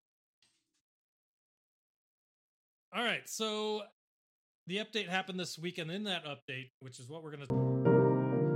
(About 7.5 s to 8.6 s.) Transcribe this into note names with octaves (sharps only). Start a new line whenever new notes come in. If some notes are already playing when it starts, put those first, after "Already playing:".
Already playing: C3 G3 A#3
C3 D#3 G3 A#3 A#4
D3 F3 A#3